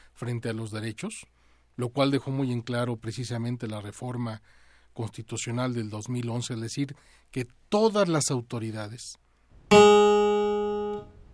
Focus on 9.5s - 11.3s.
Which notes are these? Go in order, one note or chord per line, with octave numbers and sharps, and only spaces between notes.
G#3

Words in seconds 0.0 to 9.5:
frente a los derechos, lo cual dejó muy en claro precisamente la reforma constitucional del 2011, es decir, que todas las autoridades,